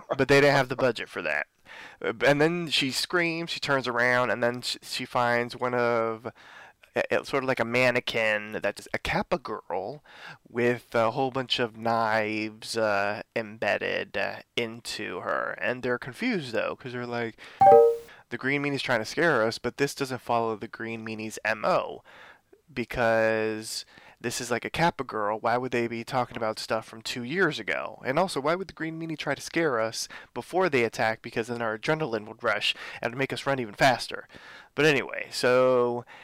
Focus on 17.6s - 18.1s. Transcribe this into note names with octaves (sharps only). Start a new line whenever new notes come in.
G5
D5
A#4